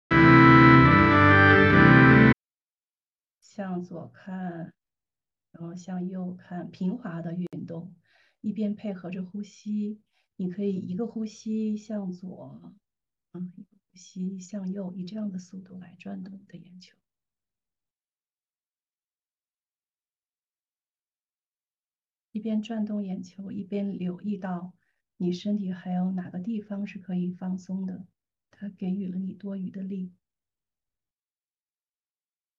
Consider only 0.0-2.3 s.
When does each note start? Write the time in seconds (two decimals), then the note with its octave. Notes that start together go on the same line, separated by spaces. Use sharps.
0.11 D2 C3 E3 E4
0.85 D4
0.91 G2 D3 E4
1.11 D4
1.30 G4
1.50 A4
1.70 D2 C3 E3 G3
2.10 A3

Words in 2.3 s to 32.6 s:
向左看，然后向右看，平滑的运动，一边配合着呼吸，你可以一个呼吸向左，嗯，一个呼吸向右，以这样的速度来转动你的眼球。一边转动眼球，一边留意到你身体还有哪个地方是可以放松的，它给予了你多余的力。